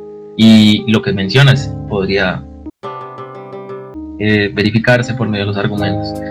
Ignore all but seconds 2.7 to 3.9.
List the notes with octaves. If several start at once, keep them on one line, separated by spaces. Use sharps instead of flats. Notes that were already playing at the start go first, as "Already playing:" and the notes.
C3 B3 D4
C3
C3
G3
G3
C3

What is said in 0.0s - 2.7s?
Y lo que mencionas podría